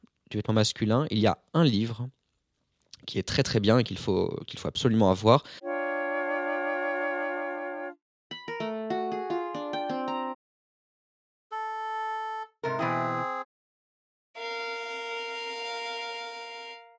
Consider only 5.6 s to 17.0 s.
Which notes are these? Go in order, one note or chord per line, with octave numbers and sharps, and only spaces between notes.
D4 F4 C#5 G5
B5
A#4
A3
F#4
G#4
F4
D4
G5
C4
A#5
A4
G#2 C3 A#4
B2 E3 C4 E4 G#4
A#4 F5